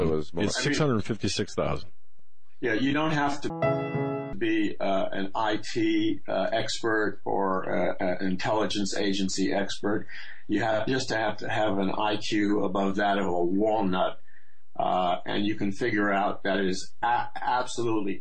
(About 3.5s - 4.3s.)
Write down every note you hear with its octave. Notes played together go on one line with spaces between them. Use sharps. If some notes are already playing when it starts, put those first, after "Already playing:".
Already playing: E3
C#3 E5
C#3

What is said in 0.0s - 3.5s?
um, it was more. It's 656,000. Yeah, you don't have to